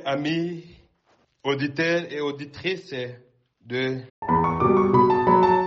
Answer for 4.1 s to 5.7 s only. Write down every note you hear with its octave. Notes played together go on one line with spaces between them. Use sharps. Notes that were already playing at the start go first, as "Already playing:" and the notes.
A5
E2 B5
C#6
B2 G3 D6
C#6
B2 B5
A5
F#3 B5
A5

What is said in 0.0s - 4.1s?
amis, auditeurs et auditrices de